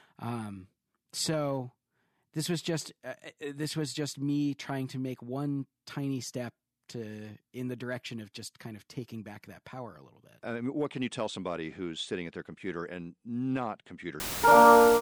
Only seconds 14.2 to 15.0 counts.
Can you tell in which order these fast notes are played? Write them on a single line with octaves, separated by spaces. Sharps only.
A#4 D4 A#3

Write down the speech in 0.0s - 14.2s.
Um, so this was just uh, uh, this was just me trying to make one tiny step to in the direction of just kind of taking back that power a little bit. I mean, what can you tell somebody who's sitting at their computer and not computer